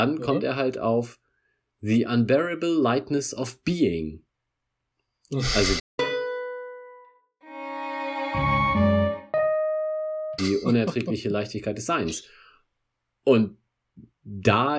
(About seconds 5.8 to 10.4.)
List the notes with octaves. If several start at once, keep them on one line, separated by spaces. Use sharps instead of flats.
B4
C#4 D#4
G#1 C#2 C#6
F#2 G#3 D5
D#5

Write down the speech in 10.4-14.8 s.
die unerträgliche Leichtigkeit des Seins. Und da